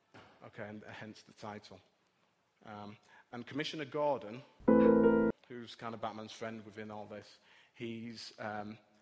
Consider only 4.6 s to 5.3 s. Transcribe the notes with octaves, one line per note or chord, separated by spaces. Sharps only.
A2 E3 A3 C4 B4
A#4
A#4